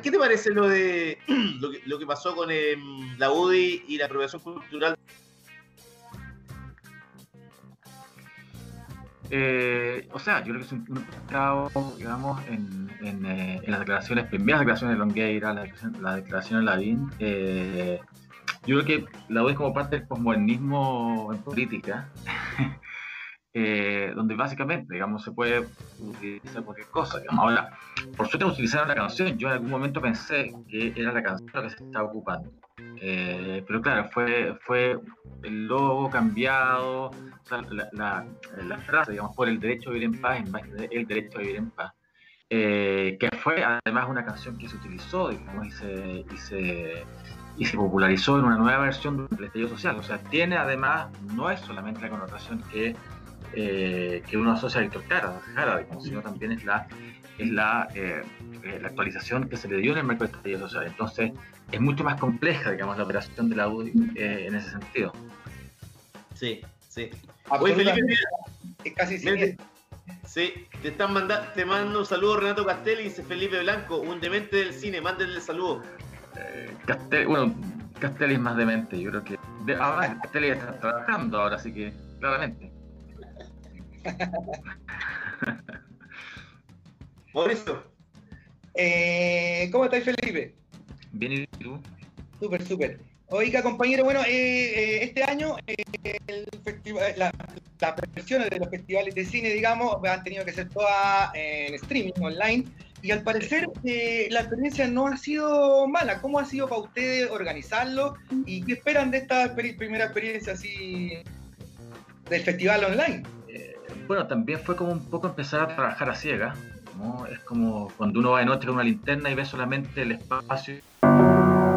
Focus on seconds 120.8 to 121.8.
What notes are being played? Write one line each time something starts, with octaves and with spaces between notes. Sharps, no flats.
G1
F#2
F#3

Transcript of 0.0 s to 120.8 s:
¿Qué te parece lo de lo que, lo que pasó con em, la UDI y la apropiación cultural? Eh, o sea, yo creo que es un, un digamos, en, eh, en las declaraciones, primeras declaraciones de Longueira, la declaración, la declaración de Lavín. eh, yo creo que la es como parte del posmodernismo en política, donde básicamente, digamos, se puede utilizar cualquier cosa. Digamos. Ahora, por suerte utilizaron la canción. Yo en algún momento pensé que era la canción la que se estaba ocupando. Eh, pero claro, fue, fue el logo cambiado, o sea, la, la- la frase, digamos, por el derecho a vivir en paz, el derecho a vivir en paz, eh, que fue además una canción que se utilizó, digamos, y se, y se, y se popularizó en una nueva versión del estallido social. O sea, tiene además, no es solamente la connotación que, eh, que uno asocia a Víctor digamos, sino también es la, es la, eh, eh, la actualización que se le dio en el marco del estallido social. Entonces, es mucho más compleja, digamos, la operación de la UDI eh, en ese sentido. Sí, sí. Oye, Felipe, Es casi siniestro. Sí, te están mandando, te mando un saludo Renato Castelli, dice Felipe Blanco, un demente del cine, mándenle el saludo. Castel, bueno, Castelli es más demente, yo creo que. De, ahora Castelli está trabajando ahora, así que claramente. Mauricio, Eh, ¿Cómo estáis, Felipe? Bien, ¿y tú? Súper, súper. Oiga, compañero, bueno, eh, eh, este año eh, el festival, la- las versiones de los festivales de cine, digamos, han tenido que ser todas eh, en streaming, online, y al parecer la experiencia no ha sido mala. ¿Cómo ha sido para ustedes organizarlo y qué esperan de esta primera experiencia así del festival online? Bueno, también fue como un poco empezar a trabajar a ciegas. Es como cuando uno va de noche con una linterna y ve solamente el espacio